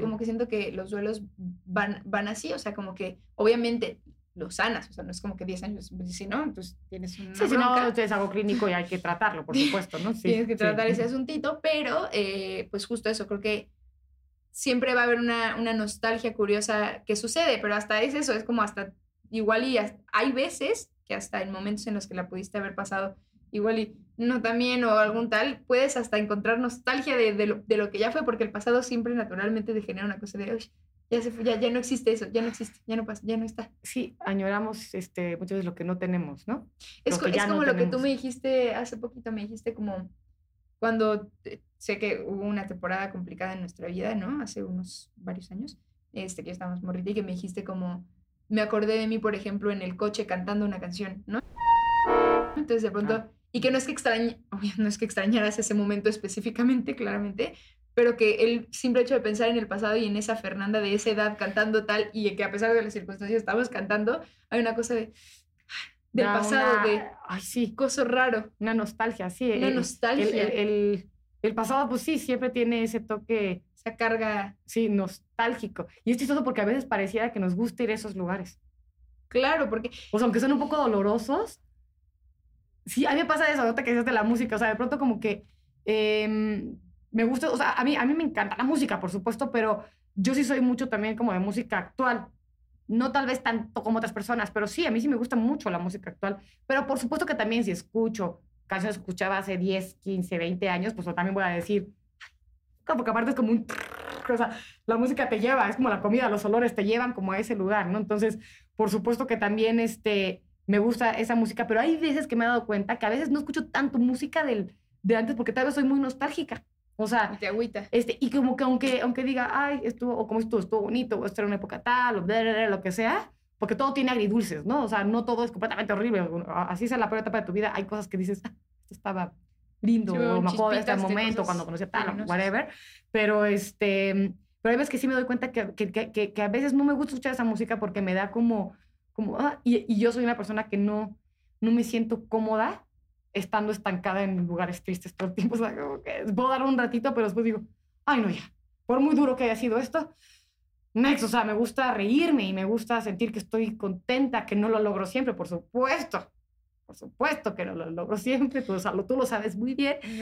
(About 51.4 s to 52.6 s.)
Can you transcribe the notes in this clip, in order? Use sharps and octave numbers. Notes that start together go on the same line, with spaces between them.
A#5
A#3 D4 E4 F#4 A4 A#4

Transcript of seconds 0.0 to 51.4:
como que siento que los duelos van, van así, o sea, como que obviamente lo sanas, o sea, no es como que 10 años, si no, entonces tienes una Sí, si no, es algo clínico y hay que tratarlo, por supuesto, ¿no? Sí, tienes que tratar sí. ese asuntito, pero eh, pues justo eso, creo que siempre va a haber una, una nostalgia curiosa que sucede, pero hasta es eso, es como hasta igual y hasta- hay veces que hasta en momentos en los que la pudiste haber pasado igual y no también o algún tal, puedes hasta encontrar nostalgia de, de lo, de lo que ya fue, porque el pasado siempre naturalmente te genera una cosa de, "Uy, ya se fue, ya, ya no existe eso, ya no existe, ya no pasa, ya no está. Sí, añoramos este, muchas veces lo que no tenemos, ¿no? Es, co- es ya no como lo que tú tenemos. me dijiste hace poquito, me dijiste como cuando te- sé que hubo una temporada complicada en nuestra vida, ¿no? Hace unos varios años, este, que estábamos morrita y que me dijiste como, me acordé de mí, por ejemplo, en el coche cantando una canción, ¿no?